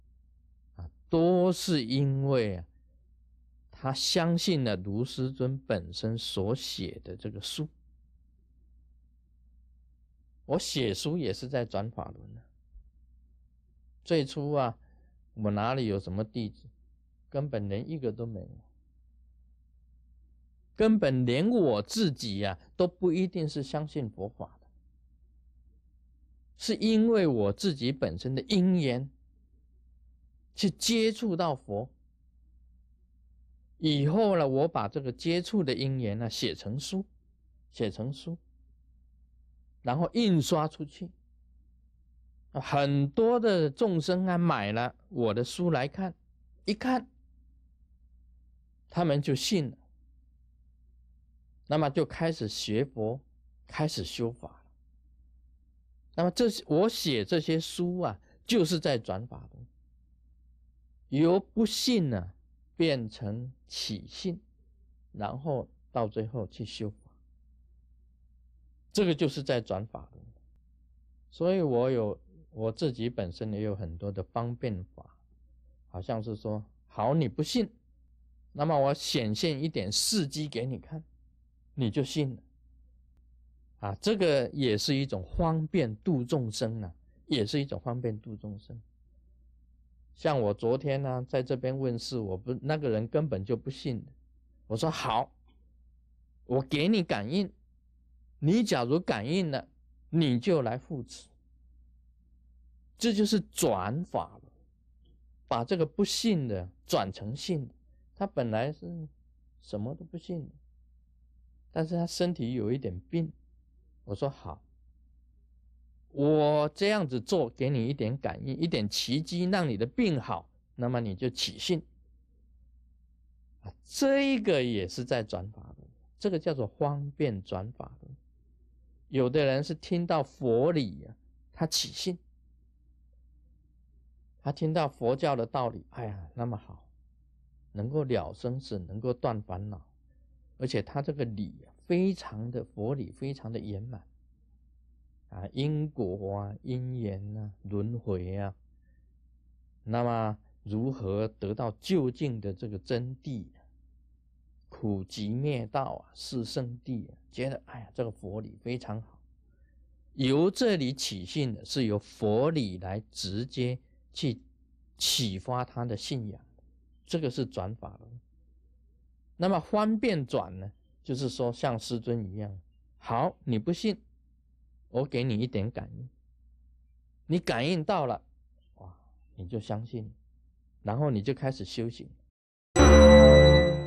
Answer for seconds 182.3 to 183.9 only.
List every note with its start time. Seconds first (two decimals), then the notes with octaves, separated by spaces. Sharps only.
182.76 D2 F3 F#4 B6